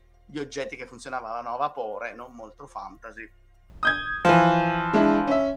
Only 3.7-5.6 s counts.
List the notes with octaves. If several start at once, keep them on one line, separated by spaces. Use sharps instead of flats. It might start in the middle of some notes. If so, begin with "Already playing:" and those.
D#6 G6 G#6
E3 F3
G#3 D4 E4
C#4 E5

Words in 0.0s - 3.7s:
gli oggetti che funzionavano a vapore, non molto fantasy,